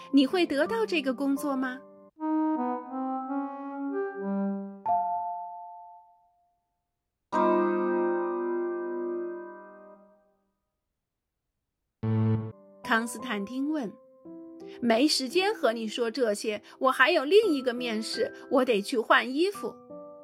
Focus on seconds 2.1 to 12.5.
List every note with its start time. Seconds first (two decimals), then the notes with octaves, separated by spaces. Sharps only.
2.19 D#4
2.58 B3
2.86 C4
3.28 C#4
3.90 G4
4.17 G3
4.86 F5 A5
7.32 G3 B3 D#4 F4 C5
12.03 A2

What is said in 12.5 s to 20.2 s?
康斯坦丁问。没时间和你说这些，我还有另一个面试，我得去换衣服。